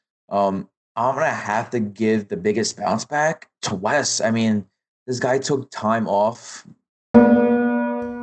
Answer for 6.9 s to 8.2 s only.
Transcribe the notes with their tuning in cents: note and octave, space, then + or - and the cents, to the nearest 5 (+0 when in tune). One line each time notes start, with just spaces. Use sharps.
B3 -40 D5 +0